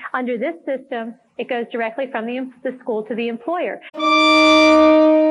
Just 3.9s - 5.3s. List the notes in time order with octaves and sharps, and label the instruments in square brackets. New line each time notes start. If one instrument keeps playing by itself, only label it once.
[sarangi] D#4 [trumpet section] D6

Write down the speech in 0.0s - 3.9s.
Under this system, it goes directly from the, the school to the employer.